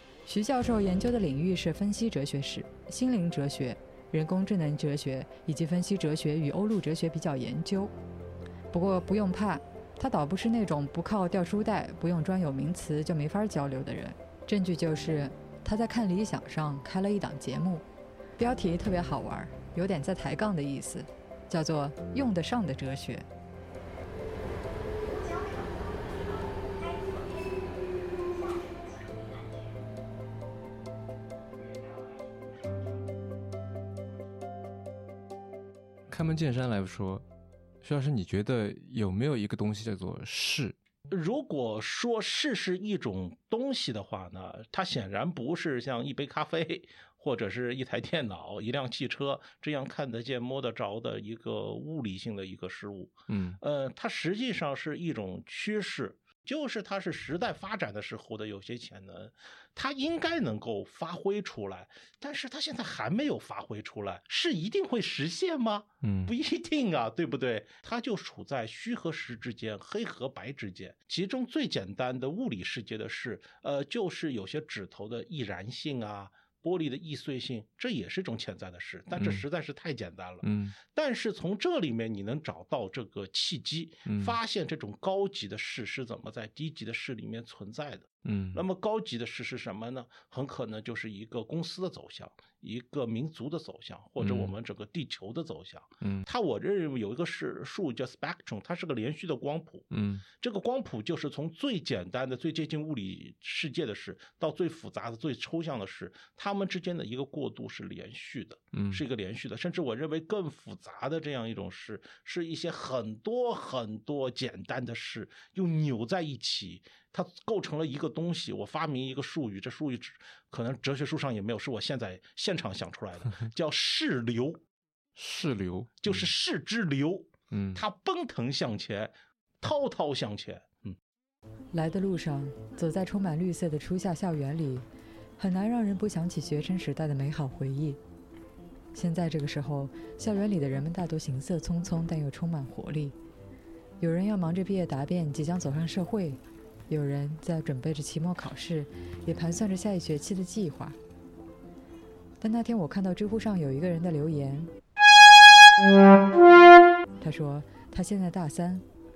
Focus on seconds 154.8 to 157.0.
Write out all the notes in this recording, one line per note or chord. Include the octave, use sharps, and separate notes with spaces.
G#5
G3
F4